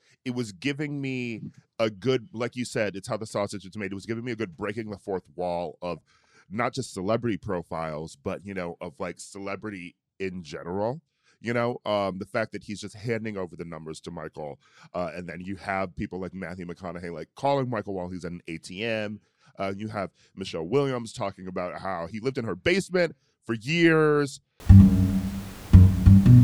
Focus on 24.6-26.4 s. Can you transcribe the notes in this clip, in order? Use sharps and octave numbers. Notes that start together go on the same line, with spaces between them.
G2
F#2
F#2
G2
B2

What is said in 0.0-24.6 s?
it was giving me a good, like you said, it's how the sausage is made. It was giving me a good breaking the fourth wall of not just celebrity profiles, but, you know, of like celebrity in general. You know, um, the fact that he's just handing over the numbers to Michael, uh, and then you have people like Matthew McConaughey like calling Michael while he's at an ATM. Uh, you have Michelle Williams talking about how he lived in her basement for years.